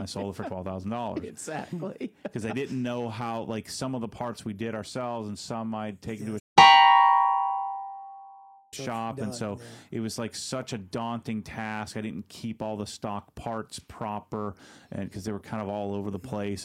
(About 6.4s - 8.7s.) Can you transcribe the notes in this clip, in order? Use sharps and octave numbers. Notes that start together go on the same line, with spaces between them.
G5 A#5 B5 C#6